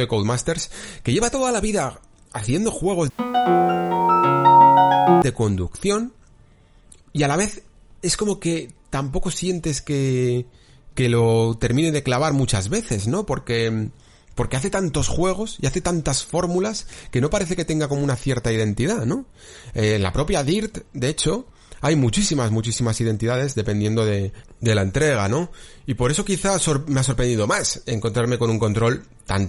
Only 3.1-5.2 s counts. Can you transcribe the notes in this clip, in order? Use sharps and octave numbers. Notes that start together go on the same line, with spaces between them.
B3
F#5
F2
F6
A#4
E6
C#3
A#5
C#4
F#5
G#5
F3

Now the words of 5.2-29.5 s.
de conducción y a la vez es como que tampoco sientes que, que lo termine de clavar muchas veces, ¿no? Porque, porque hace tantos juegos y hace tantas fórmulas que no parece que tenga como una cierta identidad, ¿no? Eh, la propia Dirt, de hecho, hay muchísimas, muchísimas identidades dependiendo de, de la entrega, ¿no? Y por eso quizás me ha sorprendido más encontrarme con un control tan